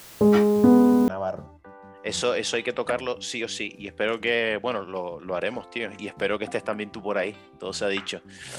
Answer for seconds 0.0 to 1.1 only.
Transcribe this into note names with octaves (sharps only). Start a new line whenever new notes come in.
G#3
B3